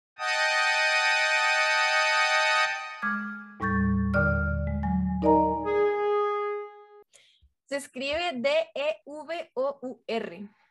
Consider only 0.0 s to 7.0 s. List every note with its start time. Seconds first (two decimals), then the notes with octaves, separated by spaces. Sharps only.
0.19 D#5 F#5 G5 A5 D#6
3.02 G#3 D6 F6 G#6
3.60 D#2 A2 G3 C#6 G6 A6
4.14 D#2 A#2 D3 D5 F6
4.67 G#3
4.83 F#3 G#5
5.22 D#4 A#4 D5 D#5 G#5 A#5
5.64 G#4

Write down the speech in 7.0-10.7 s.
Se escribe D-E-V-O-U-R.